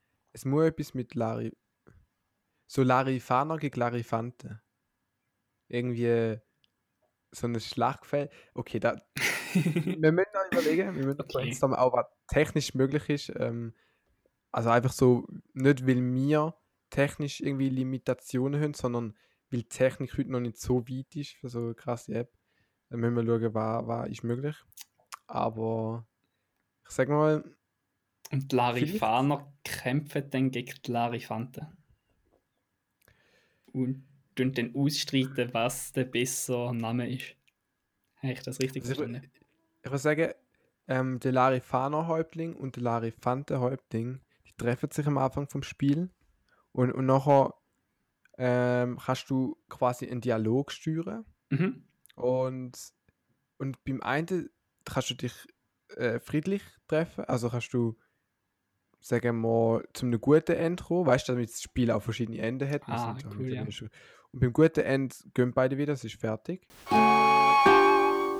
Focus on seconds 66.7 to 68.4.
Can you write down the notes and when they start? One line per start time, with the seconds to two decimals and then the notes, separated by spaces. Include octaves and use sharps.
66.91 C#3 A3 F#4 G#5 C#6
67.66 B3 D4 F4 G4